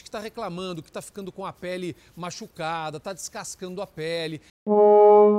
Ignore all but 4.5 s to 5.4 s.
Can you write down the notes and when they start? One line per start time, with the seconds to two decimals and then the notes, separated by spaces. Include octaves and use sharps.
4.68 G#3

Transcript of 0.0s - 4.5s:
que está reclamando, que está ficando com a pele machucada, está descascando a pele.